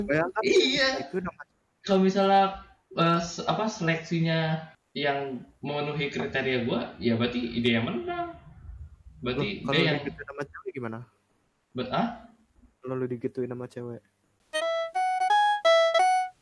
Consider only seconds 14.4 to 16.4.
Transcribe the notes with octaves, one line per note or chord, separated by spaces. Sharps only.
D#5
E5
F#5
F#5
G#5
E5
E5
F#5